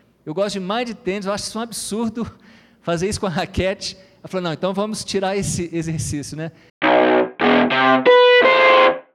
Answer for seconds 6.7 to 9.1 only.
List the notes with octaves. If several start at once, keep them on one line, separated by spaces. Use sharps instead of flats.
B1
E2 B2
C3
B4
E2 C5